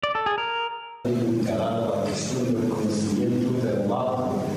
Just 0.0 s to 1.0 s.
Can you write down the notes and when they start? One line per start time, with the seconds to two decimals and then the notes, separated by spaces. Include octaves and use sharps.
0.03 D5
0.15 A4
0.26 G#4
0.38 A#4